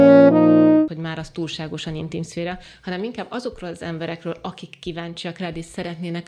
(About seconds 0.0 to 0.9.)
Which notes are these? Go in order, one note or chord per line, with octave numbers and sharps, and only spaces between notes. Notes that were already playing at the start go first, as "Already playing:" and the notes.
Already playing: A#2 F3 C#4
D#4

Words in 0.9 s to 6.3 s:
hogy már az túlságosan intim szféra, hanem inkább azokról az emberekről, akik kíváncsiak rád és szeretnének